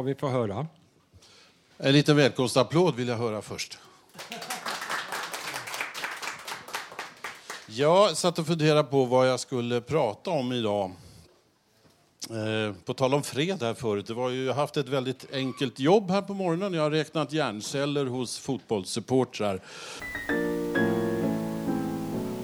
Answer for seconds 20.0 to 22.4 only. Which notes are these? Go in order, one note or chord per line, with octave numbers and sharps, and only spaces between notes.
B6
A#6
F3 A#3 D4 A6
A2 F3 A#3 C#4 G#6
E3 A3 C#4
A2 E3 G#3 C4
B2 F#3 A3 C#4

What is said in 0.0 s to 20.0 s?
vi får höra. En liten välkomstapplåd vill jag höra först. Jag satt och funderade på vad jag skulle prata om idag. Eh, På tal om fred här förut, det var ju, jag har haft ett väldigt enkelt jobb här på morgonen. Jag har räknat hjärnceller hos fotbollssupportrar.